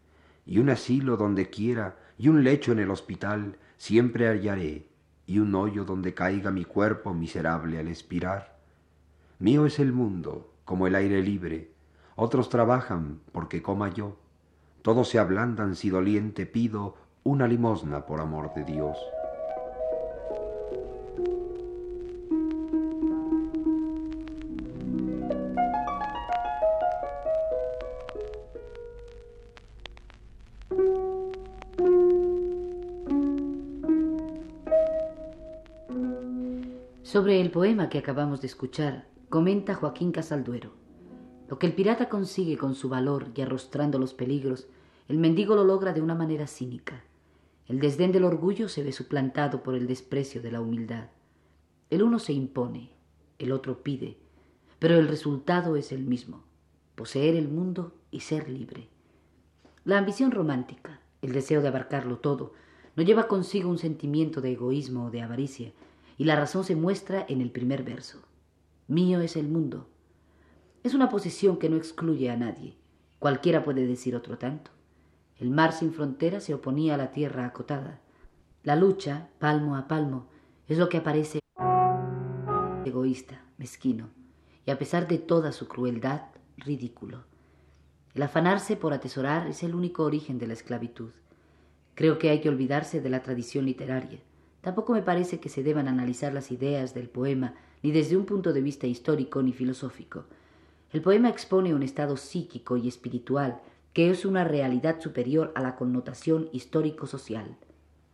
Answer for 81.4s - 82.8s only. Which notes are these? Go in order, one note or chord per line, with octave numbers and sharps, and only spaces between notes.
C2 C3 F#3 F#4
C#2 C#3 F#3 G#4